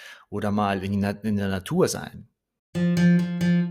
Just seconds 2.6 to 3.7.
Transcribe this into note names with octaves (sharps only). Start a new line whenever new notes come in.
F3
F3
F3
F3